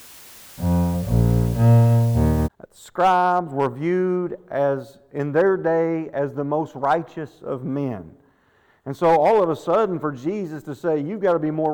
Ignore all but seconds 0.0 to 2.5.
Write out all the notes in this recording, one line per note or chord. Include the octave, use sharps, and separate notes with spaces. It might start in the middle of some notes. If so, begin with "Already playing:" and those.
F2
A#1
A#2
D#2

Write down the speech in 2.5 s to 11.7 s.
Scribes were viewed as, in their day, as the most righteous of men. And so, all of a sudden, for Jesus to say, You've got to be more